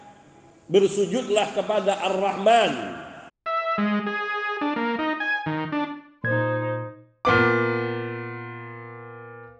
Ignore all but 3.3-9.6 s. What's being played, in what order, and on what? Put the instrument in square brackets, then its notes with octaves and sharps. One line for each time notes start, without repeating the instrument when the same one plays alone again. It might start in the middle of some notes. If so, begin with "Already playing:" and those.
[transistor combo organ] E5
G#3
G#4
D4
A#3
D#4
G#5
D#3
D4
[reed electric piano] A#2 G#6 [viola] D#4 C5
[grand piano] A#2 B3 D6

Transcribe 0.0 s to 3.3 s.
bersujudlah kepada Ar-Rahman.